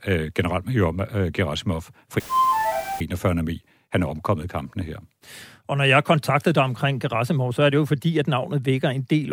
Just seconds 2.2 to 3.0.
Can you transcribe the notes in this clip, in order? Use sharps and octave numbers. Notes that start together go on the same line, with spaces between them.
C6
A5
E5
G5